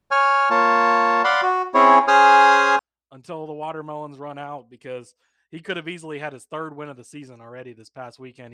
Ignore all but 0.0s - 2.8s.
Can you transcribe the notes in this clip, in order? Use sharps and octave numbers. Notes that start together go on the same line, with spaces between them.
C#5 G#5 F6
A#3 F4 C#5 A5
D5 F5 F#5 B5 C6
F#4
C4 C#4 E4 G#4 C#5
C#4 G#4 C5 G#5 D#6 F6